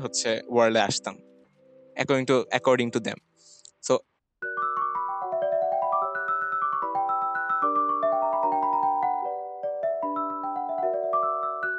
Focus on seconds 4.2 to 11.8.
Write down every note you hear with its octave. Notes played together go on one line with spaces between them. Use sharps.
F#4 A#4 D5 F#6
D6
E6
C#6
D6
B5
G5
F#4 C#5 F#5
E5
D5
E5
F#5
G5
B5
D6
G4 C#5 E6
F#6
E6
F#6
E6
D6
C#6
E4 G4 B4 D5 B5
G5
E6
E6
F#6
E6
D4 G4 A#4 D5 D6
D6
C#6
E5
G5
A#5
B5
D4 F#4 A#4 C#5 A#5
G5
B5
A#5
G5
F#5
G4 B4 D5
D5
E5
D4 G4 B4 D5 B5
E6
E6
G5
F#5
E5
F#5
F#4 A#4 C#5 E5
D5
E5
D6
E6
E6
F#4 F#6